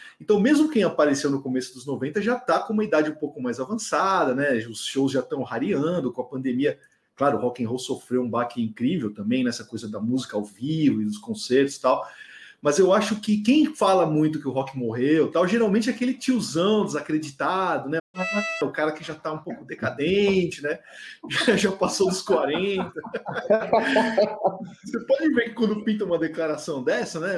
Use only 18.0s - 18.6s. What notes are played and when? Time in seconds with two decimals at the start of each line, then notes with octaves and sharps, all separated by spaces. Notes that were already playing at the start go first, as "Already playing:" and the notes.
18.17 F#3 E5
18.34 G#3